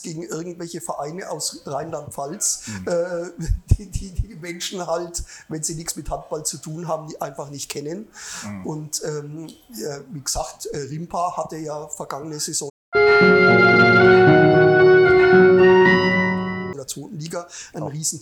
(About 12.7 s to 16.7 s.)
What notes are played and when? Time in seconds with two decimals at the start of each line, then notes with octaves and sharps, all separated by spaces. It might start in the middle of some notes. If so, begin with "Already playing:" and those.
12.95 G#4 F5
13.21 F#3
13.48 A#2
13.74 F#3
14.00 F#4 F#5
14.27 D#3
14.53 F#4
14.80 F#4
15.05 F#4 F5
15.23 F#5
15.33 F#3
15.58 F#4 A#5
15.86 F#3 B5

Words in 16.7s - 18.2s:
in der zweiten Liga einen riesen